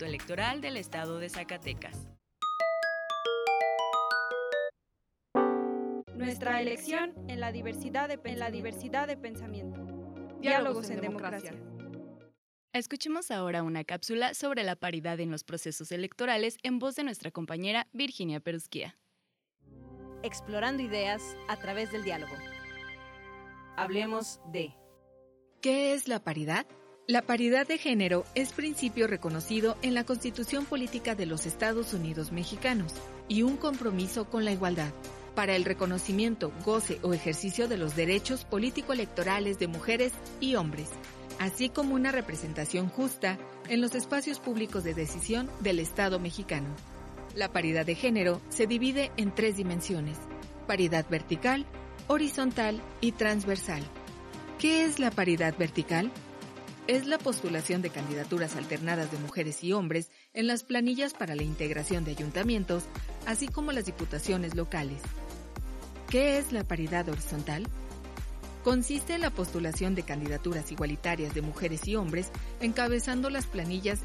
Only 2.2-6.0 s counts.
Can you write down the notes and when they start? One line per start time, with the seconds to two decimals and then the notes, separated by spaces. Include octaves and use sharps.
2.42 D#6
2.60 E5
2.83 G#6
3.10 D6
3.25 A#4
3.47 G5
3.61 E5
3.79 B5
3.93 D#6
4.11 F#6
4.31 B4
4.52 D5
5.35 B3 C#4 G4 A4 F#5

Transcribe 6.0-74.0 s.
Nuestra elección en la diversidad de, la diversidad de pensamiento. Diálogos, en, democracia. Escuchemos ahora una cápsula sobre la paridad en los procesos electorales en voz de nuestra compañera Virginia Perusquía. Explorando ideas a través del diálogo. Hablemos de... ¿Qué es la paridad? La paridad de género es principio reconocido en la Constitución Política de los Estados Unidos Mexicanos y un compromiso con la igualdad para el reconocimiento, goce o ejercicio de los derechos político-electorales de mujeres y hombres, así como una representación justa en los espacios públicos de decisión del Estado mexicano. La paridad de género se divide en tres dimensiones, paridad vertical, horizontal y transversal. ¿Qué es la paridad vertical? Es la postulación de candidaturas alternadas de mujeres y hombres en las planillas para la integración de ayuntamientos, así como las diputaciones locales. ¿Qué es la paridad horizontal? Consiste en la postulación de candidaturas igualitarias de mujeres y hombres encabezando las planillas